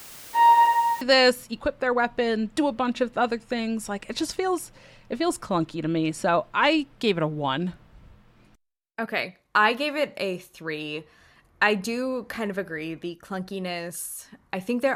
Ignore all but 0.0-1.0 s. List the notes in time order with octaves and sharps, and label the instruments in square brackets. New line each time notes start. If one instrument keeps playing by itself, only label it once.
[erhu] A#5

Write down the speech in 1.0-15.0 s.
this, equip their weapon, do a bunch of other things. Like it just feels it feels clunky to me. So I gave it a one. Okay, I gave it a three. I do kind of agree. The clunkiness, I think there